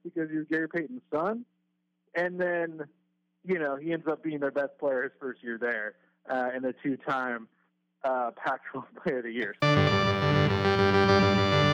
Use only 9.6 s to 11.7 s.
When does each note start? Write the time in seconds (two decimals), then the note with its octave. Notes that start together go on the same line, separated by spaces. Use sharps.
9.62 D3 D5
9.77 G2
9.87 D5
9.92 G2
10.07 G2
10.21 D3
10.35 G2
10.49 G2
10.65 G3
10.79 G2
10.94 G3
11.08 G2 D5
11.23 G2
11.38 G2
11.52 D3